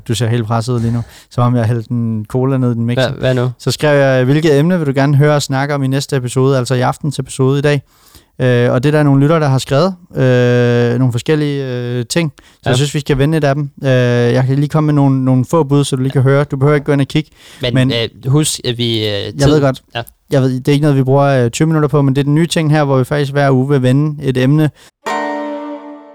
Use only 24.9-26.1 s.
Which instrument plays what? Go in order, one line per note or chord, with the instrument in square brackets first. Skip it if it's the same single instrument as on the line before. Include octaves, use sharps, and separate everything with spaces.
[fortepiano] A3 [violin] D4 [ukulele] A#4 [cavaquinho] F#5 C6 D6